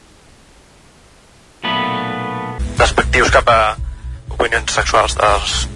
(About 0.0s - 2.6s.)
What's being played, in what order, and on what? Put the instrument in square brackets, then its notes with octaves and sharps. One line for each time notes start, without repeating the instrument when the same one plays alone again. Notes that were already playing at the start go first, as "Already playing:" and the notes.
[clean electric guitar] B1 A#2 A3 B3 B4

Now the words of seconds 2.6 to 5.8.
despectius cap a opinions sexuals dels